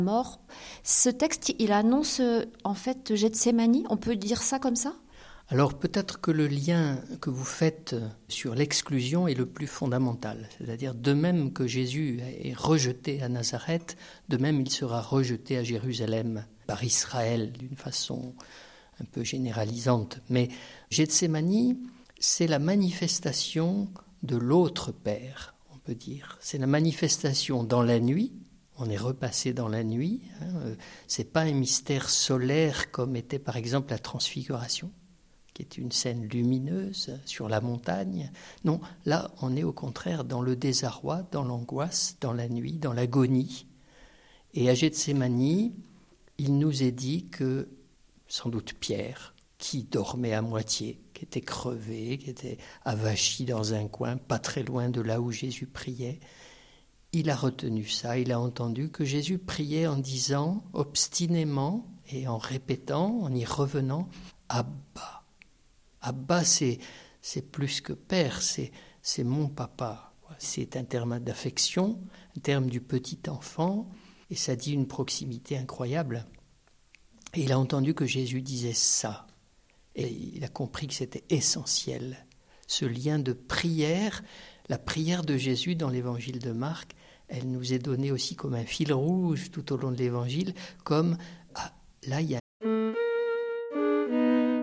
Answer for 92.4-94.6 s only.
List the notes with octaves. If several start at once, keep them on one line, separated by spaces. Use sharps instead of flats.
A3
A#4
D4 G#4
B3 D#4